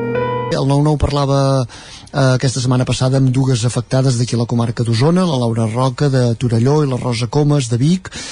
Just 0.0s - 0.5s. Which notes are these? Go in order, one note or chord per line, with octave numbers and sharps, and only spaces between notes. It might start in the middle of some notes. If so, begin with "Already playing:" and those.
Already playing: B2 G#3 B3 A#4
B4